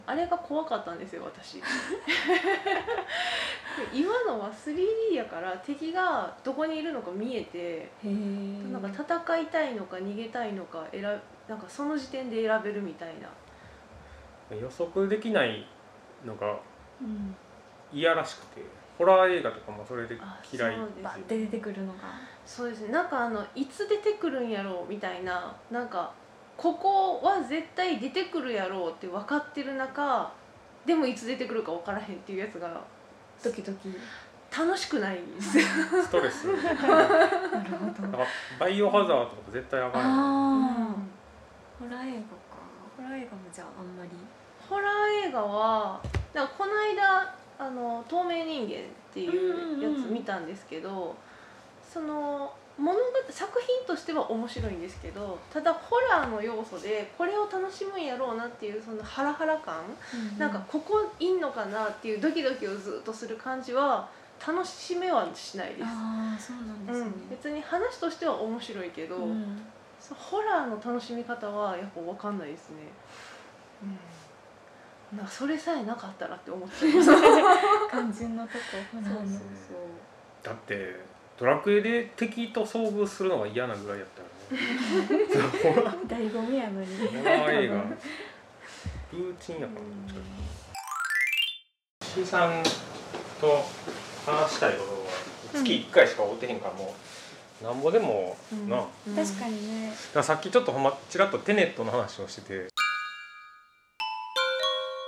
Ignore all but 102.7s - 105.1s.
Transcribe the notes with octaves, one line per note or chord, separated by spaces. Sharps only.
D#6 F6 F#6 G#6 D7 F7
A5 B5
C5 C6 F6 F#6 D7
D#5 C#6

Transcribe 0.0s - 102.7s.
あれが怖かったんですよ私。今のは 3D やから敵がどこにいるのか見えてなんか戦いたいのか逃げたいのか選 なんかその時点で選べるみたいな予測できないのがうん。嫌らしくてホラー映画とかもそれであ嫌いそうです。バッて出てくるのが。そうですね。なんかあのいつ出てくるんやろうみたいななんかここは絶対出てくるやろうって分かってる中でもいつ出てくるか分からへんっていうやつがドキドキ楽しくないんです。よストレス。なるほど。らバイオハザードとか絶対あかんよああホラー映画か。ホラー映画もじゃああんまりホラー映画はなんかこの間あの透明人間っていうやつ見たんですけど、その物語作品としては面白いんですけどただホラーの要素でこれを楽しむんやろうなっていうそのハラハラ感、なんかここいんのかなっていうドキドキをずっとする感じは楽しめはしないです。ああそうなんですね。うん、別に話としては面白いけど、うん。ホラーの楽しみ方はやっぱ分かんないですね。うん、なんかそれさえなかったらって思っちゃいます。肝心のとこホラーのそう。だってドラクエで敵と遭遇するのが嫌なぐらいやったよね。醍醐味やのにホラー映画ルーチンやからうんちょっ と C さん と 話したいことは月1回しか会うてへんからもう なんぼでもな、うん。確かにね。らさっきちょっとほんまちらっとテネットの話をしてて。